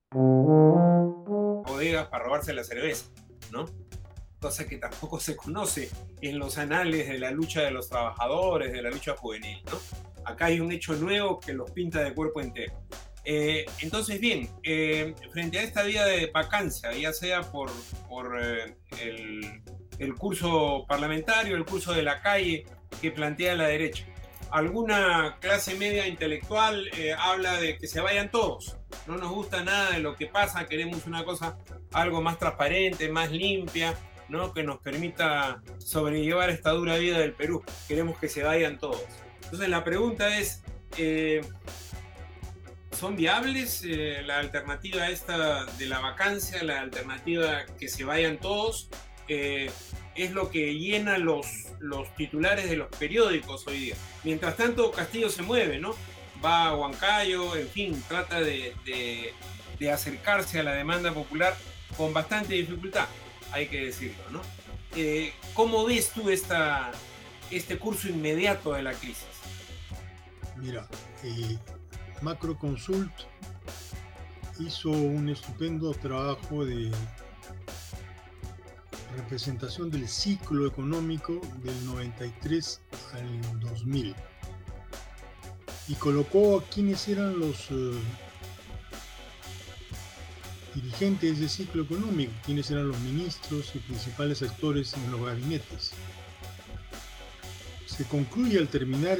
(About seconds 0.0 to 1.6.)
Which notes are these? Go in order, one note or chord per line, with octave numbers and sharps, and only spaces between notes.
C3
D#3
F3
G#3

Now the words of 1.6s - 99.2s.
bodegas para robarse la cerveza, ¿no? Cosa que tampoco se conoce en los anales de la lucha de los trabajadores, de la lucha juvenil, ¿no? Acá hay un hecho nuevo que los pinta de cuerpo entero. Eh, entonces, bien, eh, frente a esta vía de vacancia, ya sea por, por el el curso parlamentario, el curso de la calle que plantea la derecha. Alguna clase media intelectual eh, habla de que se vayan todos. No nos gusta nada de lo que pasa, queremos una cosa algo más transparente, más limpia, ¿no? que nos permita sobrellevar esta dura vida del Perú. Queremos que se vayan todos. Entonces la pregunta es, eh, ¿son viables eh, la alternativa esta de la vacancia, la alternativa que se vayan todos? Es lo que llena los, titulares de los periódicos hoy día. Mientras tanto, Castillo se mueve, ¿no? Va a Huancayo, en fin, trata de, acercarse a la demanda popular con bastante dificultad, hay que decirlo, ¿no? Eh, ¿Cómo ves tú esta, este curso inmediato de la crisis? Mira, eh, Macroconsult hizo un estupendo trabajo de representación del ciclo económico del 93 al 2000 y colocó a quienes eran los eh, dirigentes de ese ciclo económico, quienes eran los ministros y principales actores en los gabinetes. Se concluye al terminar